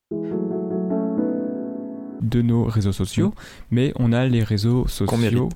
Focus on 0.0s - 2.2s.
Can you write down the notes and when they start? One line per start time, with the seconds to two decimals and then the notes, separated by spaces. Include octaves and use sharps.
0.11 E3 G#3
0.31 F#3 A3
0.51 F#3 A3
0.70 F#3 A3
0.90 A3 C#4
1.17 B3 D#4